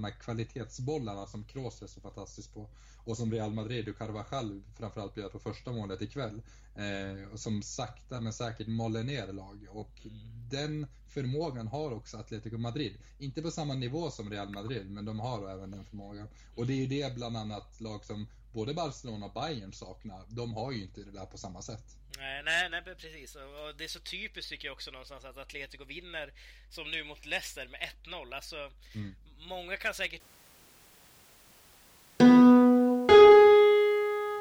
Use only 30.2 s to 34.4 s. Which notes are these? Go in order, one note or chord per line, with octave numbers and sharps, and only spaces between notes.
B3
G#4